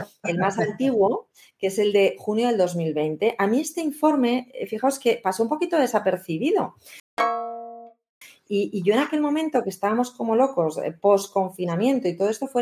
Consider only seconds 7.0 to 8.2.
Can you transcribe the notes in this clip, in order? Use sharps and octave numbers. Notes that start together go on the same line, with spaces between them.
A#3 E5 C#6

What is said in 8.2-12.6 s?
Y, yo en aquel momento que estábamos como locos, post confinamiento y todo esto, fue